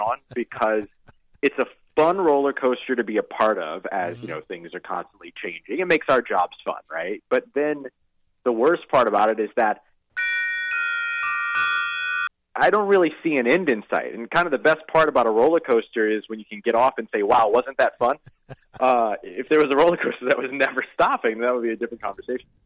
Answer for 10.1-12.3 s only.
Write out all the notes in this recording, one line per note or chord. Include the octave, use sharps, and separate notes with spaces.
F#6 A#6 D7
F6 D#7
D6
D6 F6 F#6 D#7